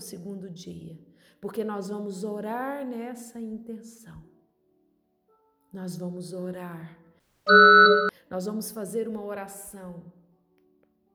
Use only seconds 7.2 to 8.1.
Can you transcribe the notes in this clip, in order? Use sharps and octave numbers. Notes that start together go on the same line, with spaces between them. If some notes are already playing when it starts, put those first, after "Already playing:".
G3 G#4 E6 F#6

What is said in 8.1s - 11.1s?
nós vamos fazer uma oração